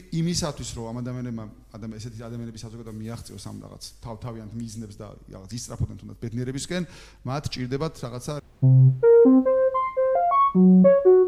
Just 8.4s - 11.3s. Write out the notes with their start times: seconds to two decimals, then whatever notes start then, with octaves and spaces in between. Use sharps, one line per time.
8.62 C3
9.03 A#4
9.25 C4
9.45 C5
9.74 C6
9.97 C5
10.15 F5
10.31 C#6
10.55 F#3
10.84 C#5
11.05 F#4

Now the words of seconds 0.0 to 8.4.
იმისათვის რომ ამ ადამიანებმა ადამიან ესეთი ადამიანების საზოგადოება მიაღწიოს ამ რაღაც თავ-თავიანთ მიზნებს და რაღაც ისწრაფოდნენ თუნდაც ბედნიერებისკენ, მათ ჭირდებათ რაღაცა